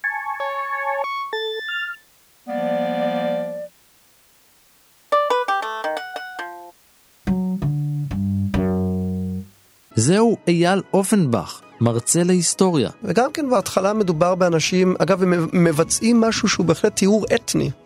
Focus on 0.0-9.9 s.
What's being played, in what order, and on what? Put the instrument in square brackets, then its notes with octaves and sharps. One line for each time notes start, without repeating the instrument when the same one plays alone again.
[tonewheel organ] G#5 A5 C#6
[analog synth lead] C#5
C#6
[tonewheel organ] A4 [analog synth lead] A6
[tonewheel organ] F6
[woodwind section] F3 G3 A#3 B3 D5
[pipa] D5
B4
G4
A3
D#3
F#5
F#5
F3
[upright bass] F#3
D3
G2
F#2